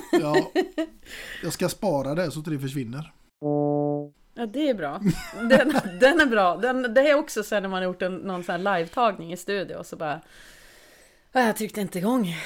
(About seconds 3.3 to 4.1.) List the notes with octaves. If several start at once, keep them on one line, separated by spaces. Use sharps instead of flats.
D3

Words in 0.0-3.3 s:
Ja, jag ska spara det så att det försvinner.